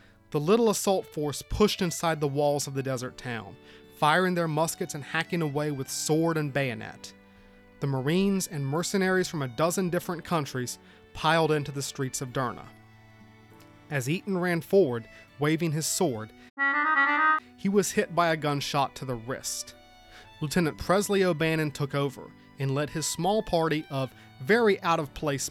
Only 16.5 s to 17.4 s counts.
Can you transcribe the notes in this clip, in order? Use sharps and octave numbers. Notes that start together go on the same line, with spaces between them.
C#4
D4
D#4
C#4
D4
D#4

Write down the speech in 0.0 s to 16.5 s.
The little assault force pushed inside the walls of the desert town, firing their muskets and hacking away with sword and bayonet. The Marines and mercenaries from a dozen different countries piled into the streets of Derna. As Eaton ran forward, waving his sword,